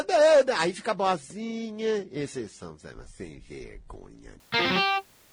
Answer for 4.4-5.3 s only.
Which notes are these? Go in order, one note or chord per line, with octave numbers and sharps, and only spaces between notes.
A#3
F3
C4
F#3
G4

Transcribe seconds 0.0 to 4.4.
Deus. Aí fica boazinha. Esses são sem vergonha